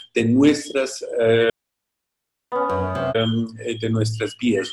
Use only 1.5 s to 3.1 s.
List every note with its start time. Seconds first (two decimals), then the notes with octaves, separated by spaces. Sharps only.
2.52 B3 C#4
2.70 F#2
2.95 C3